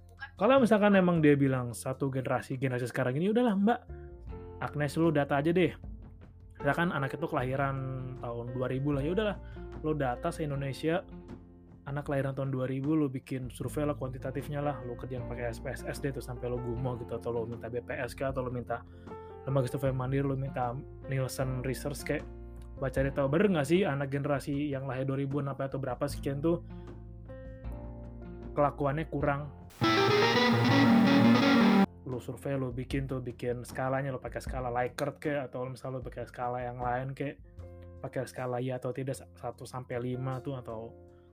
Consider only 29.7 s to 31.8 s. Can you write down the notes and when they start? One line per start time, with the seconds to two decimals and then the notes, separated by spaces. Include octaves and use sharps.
29.81 A#2 E4
29.97 A#2 G4
30.10 G#4
30.17 A#3
30.22 A#4
30.35 A#3 B4
30.53 A#2
30.64 B3
30.71 A#3 C#4
30.89 G3
31.06 A#2 C#4
31.24 A#3
31.35 B3
31.42 A#3 C#4
31.61 G3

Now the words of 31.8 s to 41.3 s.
Lo survei lo bikin tuh bikin skalanya lo pakai skala Likert kayak atau misalnya lo pakai skala yang lain kayak pakai skala ya atau tidak 1 sampai 5 tuh atau